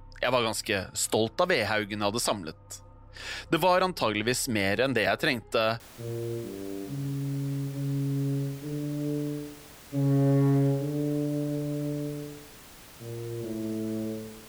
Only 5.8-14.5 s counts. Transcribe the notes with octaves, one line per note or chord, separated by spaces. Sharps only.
A#2
G2
C#3
C#3
D3
C#3
D3
A#2
A2